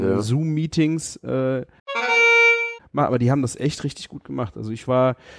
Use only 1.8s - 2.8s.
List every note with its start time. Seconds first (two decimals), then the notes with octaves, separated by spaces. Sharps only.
1.88 C#5
1.95 A#3
2.01 B3
2.07 A#4